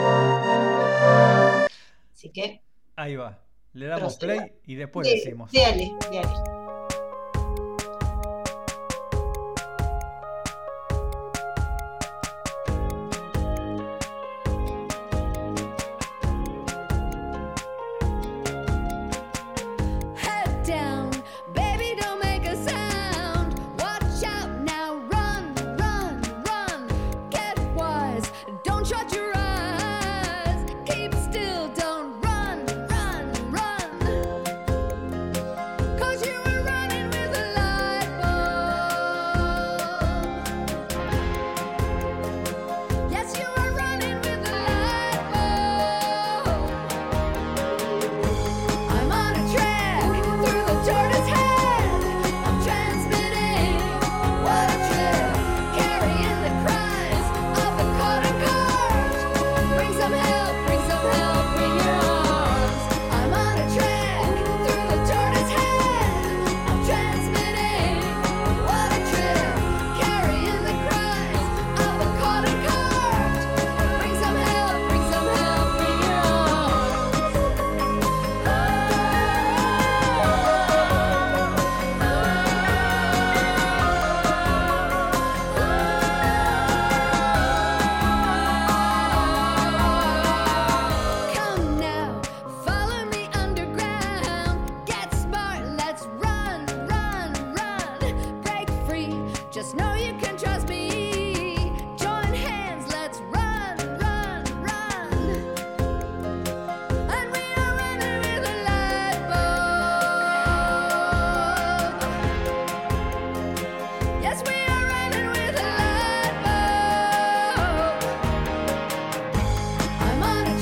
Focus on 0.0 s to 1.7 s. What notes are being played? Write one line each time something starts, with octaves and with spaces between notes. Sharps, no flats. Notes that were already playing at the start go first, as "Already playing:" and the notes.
Already playing: C3 G3 A#3 A#5
C3 G3 A#3 A#5
A#5
D5
C3 G3 A#3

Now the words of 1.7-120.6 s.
Así que, Ahí va. Le damos play y después de- decimos. déale, déale.